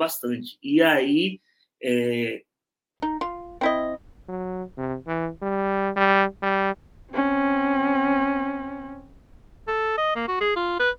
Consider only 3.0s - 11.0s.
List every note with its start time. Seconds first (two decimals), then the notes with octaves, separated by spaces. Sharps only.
3.02 D#4
3.21 F4
3.61 C4 E4 D#5
4.28 F#3
4.78 C3
5.07 E3
5.42 G3
5.96 G3
6.43 G3
7.13 C4 C#4
9.68 A4
9.98 D#5
10.15 A#3
10.28 F#4
10.41 G#4
10.56 F4
10.80 B4